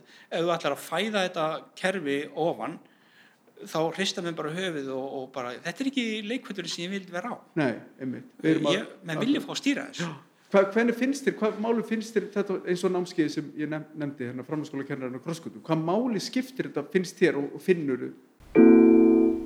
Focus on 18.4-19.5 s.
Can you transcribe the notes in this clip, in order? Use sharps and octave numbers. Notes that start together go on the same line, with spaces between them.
A#3 C4 E4 F#4 A4 D7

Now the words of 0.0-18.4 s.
ef þú ætlar að fæða þetta kerfi ofan, þá hrista mér bara höfuð og, og bara, þetta er ekki leikvöldurinn sem ég vildi vera á. Nei, einmitt. Menn vilja fá að stýra þessu. Hva, hvernig finnst þér, hvað máli finnst þér þetta eins og námskeið sem ég nef, nefndi hérna framhanskóla kennarinn og krosskutum, hvað máli skiptir þetta finnst þér og, finnur